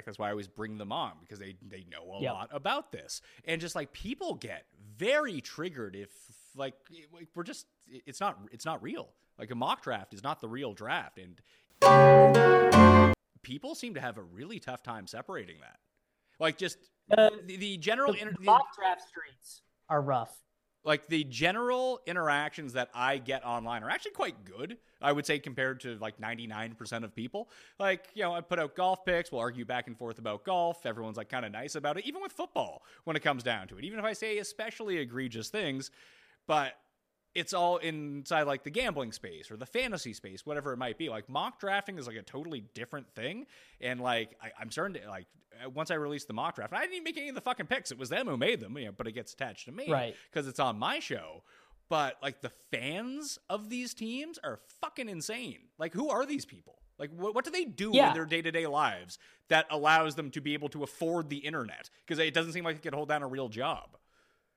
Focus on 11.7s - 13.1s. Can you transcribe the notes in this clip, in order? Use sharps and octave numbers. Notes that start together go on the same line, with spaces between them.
C#3 A3 G4 B4 C#5
A#3 F#4
F#2 F3 A3 D4 F#4 C5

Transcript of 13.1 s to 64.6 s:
people seem to have a really tough time separating that. Like just Uh, the, the general the inter- the- mock draft streets are rough like the general interactions that I get online are actually quite good. I would say compared to like 99% of people. Like, you know, I put out golf picks, we'll argue back and forth about golf. Everyone's like kind of nice about it, even with football when it comes down to it. Even if I say especially egregious things, but it's all inside like the gambling space or the fantasy space, whatever it might be. Like mock drafting is like a totally different thing. And like I, I'm starting to like uh, once I released the mock draft, I didn't even make any of the fucking picks. It was them who made them, you know, but it gets attached to me Right. because it's on my show. But like the fans of these teams are fucking insane. Like who are these people? Like what, what do they do Yeah. in their day to day lives that allows them to be able to afford the internet? Because it doesn't seem like they could hold down a real job.